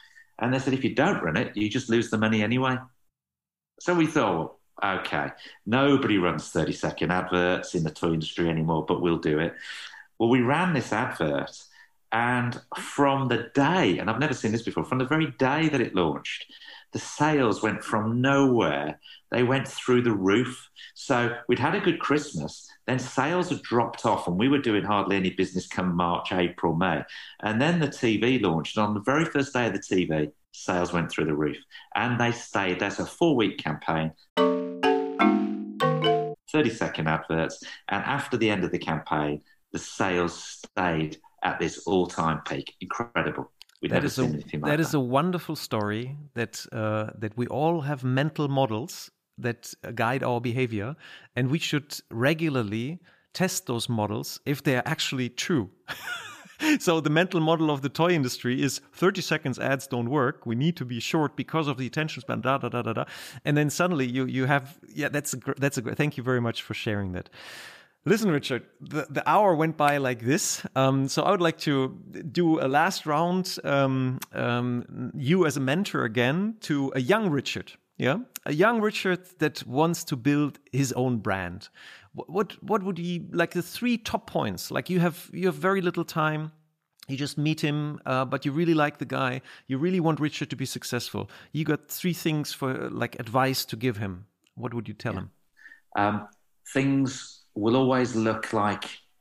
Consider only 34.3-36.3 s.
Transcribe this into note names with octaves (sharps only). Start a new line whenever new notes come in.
F#3 C4 A4 D5 C#6 D6
C#4 G4 A4 F#5 A5
G#3 A3 B3 C4 D#4 F4
D#3 B3 A#4 C#6
E4 A4 F5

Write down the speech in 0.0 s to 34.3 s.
And they said, if you don't run it, you just lose the money anyway. So we thought, okay, nobody runs 30 second adverts in the toy industry anymore, but we'll do it. Well, we ran this advert, and from the day, and I've never seen this before, from the very day that it launched, the sales went from nowhere. They went through the roof. So we'd had a good Christmas. Then sales had dropped off, and we were doing hardly any business come March, April, May. And then the TV launched. And on the very first day of the TV, sales went through the roof. And they stayed. That's a four week campaign,